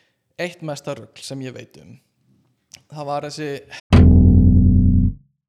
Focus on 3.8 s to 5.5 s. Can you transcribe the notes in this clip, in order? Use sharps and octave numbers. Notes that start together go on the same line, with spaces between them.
E1 F#2